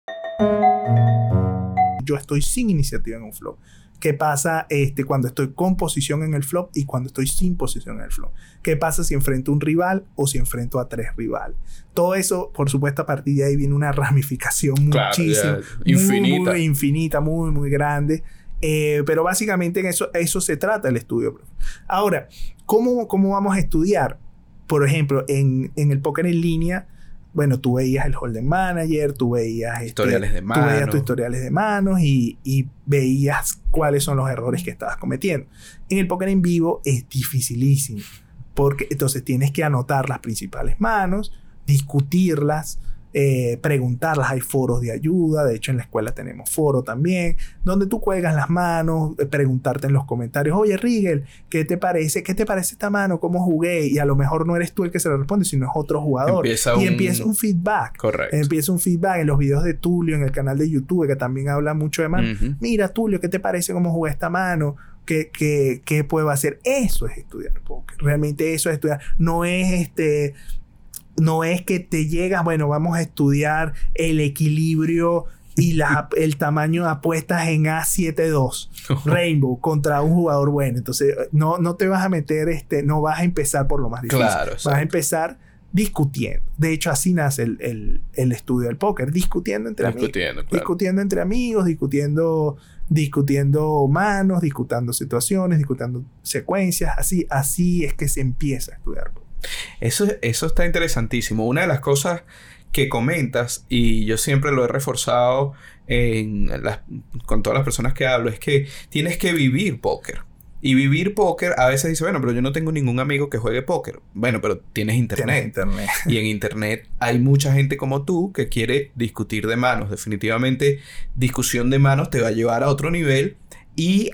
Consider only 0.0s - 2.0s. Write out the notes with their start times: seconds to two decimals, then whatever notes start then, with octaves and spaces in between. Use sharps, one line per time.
0.08 E5
0.24 E5
0.39 G#3 E5
0.62 F#5
0.85 A#2 E5
0.96 D#5
1.07 E5
1.31 F#2
1.77 F#5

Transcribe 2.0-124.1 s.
yo estoy sin iniciativa en un flop? ¿Qué pasa este, cuando estoy con posición en el flop y cuando estoy sin posición en el flop? ¿Qué pasa si enfrento a un rival o si enfrento a tres rivales? Todo eso, por supuesto, a partir de ahí viene una ramificación muchísimo. infinita. Muy, infinita, muy, muy grande. Eh, pero básicamente en eso, eso se trata el estudio. Ahora, ¿cómo, ¿cómo vamos a estudiar? Por ejemplo, en, en el póker en línea, bueno, tú veías el Hold'em Manager, tú veías... Este, historiales de manos. Tú veías tus historiales de manos y, y, veías cuáles son los errores que estabas cometiendo. En el póker en vivo es dificilísimo, porque entonces tienes que anotar las principales manos, discutirlas, eh, preguntarlas, hay foros de ayuda, de hecho en la escuela tenemos foro también, donde tú cuelgas las manos, eh, preguntarte en los comentarios, oye Rigel, ¿qué te parece? ¿Qué te parece esta mano? ¿Cómo jugué? Y a lo mejor no eres tú el que se lo responde, sino es otro jugador. y empieza un feedback. Correcto. Empieza un feedback en los videos de Tulio, en el canal de YouTube, que también habla mucho de mano. Mira, Tulio, ¿qué te parece cómo jugué esta mano? ¿Qué, qué, qué puedo hacer? Eso es estudiar. Realmente eso es estudiar. No es este no es que te llegas, bueno, vamos a estudiar el equilibrio y la, el tamaño de apuestas en A72 Rainbow contra un jugador bueno. Entonces, no, no te vas a meter, este, no vas a empezar por lo más difícil. vas a empezar discutiendo. De hecho, así nace el, el, estudio del póker, discutiendo entre discutiendo, amigos. Discutiendo entre amigos, discutiendo, discutiendo manos, discutiendo situaciones, discutiendo secuencias. Así, así es que se empieza a estudiar póker. Eso, eso está interesantísimo. Una de las cosas que comentas, y yo siempre lo he reforzado en con todas las personas que hablo, es que tienes que vivir póker. Y vivir póker, a veces dice, bueno, pero yo no tengo ningún amigo que juegue póker. Bueno, pero tienes internet. internet. y en internet hay mucha gente como tú que quiere discutir de manos. Definitivamente, discusión de manos te va a llevar a otro nivel y